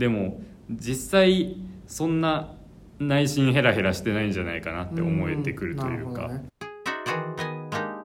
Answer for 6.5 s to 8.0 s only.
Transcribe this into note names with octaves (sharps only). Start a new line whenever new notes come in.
G#4
D#4 F#4 C5 D5 E5
D#3 E3 F#4 G#4 C5 D5
D#3 B3 D#5 G#5
G#3 A#3 D4 D#4 G4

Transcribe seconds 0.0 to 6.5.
でも実際そんな内心ヘラヘラしてないんじゃないかなって思えてくるというか、